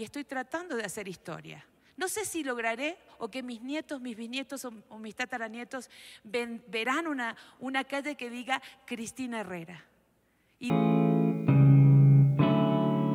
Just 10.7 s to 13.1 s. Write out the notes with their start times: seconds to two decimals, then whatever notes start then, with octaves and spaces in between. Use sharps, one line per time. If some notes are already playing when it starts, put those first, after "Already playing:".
Already playing: E3 A3 C#4 F4 G#4
11.48 C#2 C#3 E3 G3
12.39 D3 F#3 A3 C#4 E4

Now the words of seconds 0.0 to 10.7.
estoy tratando de hacer historia. No sé si lograré o que mis nietos, mis bisnietos o, mis tataranietos verán una, una calle que diga Cristina Herrera y